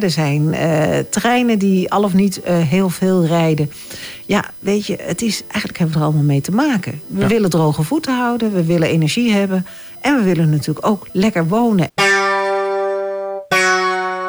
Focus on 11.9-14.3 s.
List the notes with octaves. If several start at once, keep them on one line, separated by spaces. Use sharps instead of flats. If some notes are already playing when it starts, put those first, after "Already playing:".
G3 G4
F#3 F#4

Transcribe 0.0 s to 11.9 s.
Er zijn treinen die al of niet heel veel rijden. Ja, weet je, het is, eigenlijk hebben we er allemaal mee te maken. We Ja. willen droge voeten houden. We willen energie hebben. En we willen natuurlijk ook lekker wonen.